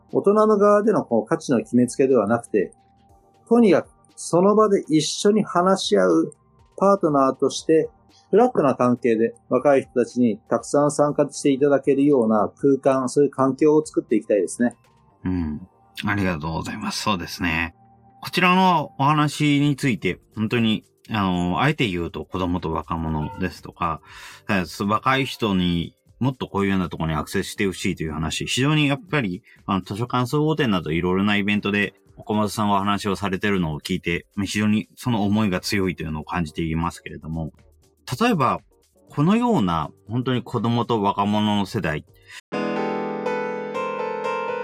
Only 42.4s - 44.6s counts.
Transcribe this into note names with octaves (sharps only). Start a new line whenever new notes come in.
E3 G#3 B3 D4
G4 A4
A4 B4
A#4 C5
A4 B4
A#4 C5
B4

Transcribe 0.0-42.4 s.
大人の側でのこう価値の決めつけではなくて、とにかくその場で一緒に話し合うパートナーとして、フラットな関係で若い人たちにたくさん参加していただけるような空間、そういう環境を作っていきたいですね。うん。ありがとうございます。そうですね。こちらのお話について、本当に、あの、あえて言うと子供と若者ですとか、若い人にもっとこういうようなところにアクセスしてほしいという話、非常にやっぱり、あの、図書館総合店などいろいろなイベントで、岡本さんがお話をされてるのを聞いて、非常にその思いが強いというのを感じていますけれども、例えば、このような、本当に子供と若者の世代、